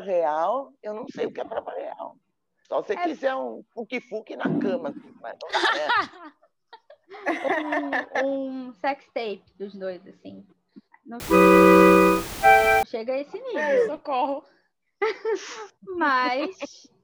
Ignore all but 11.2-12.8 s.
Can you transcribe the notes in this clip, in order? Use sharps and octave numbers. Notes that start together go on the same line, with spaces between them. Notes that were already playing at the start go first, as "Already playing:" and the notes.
F#3 E4 G4 B4 D#6
A4 E5 G5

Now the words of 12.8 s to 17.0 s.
chega a esse nível. Socorro. Mas.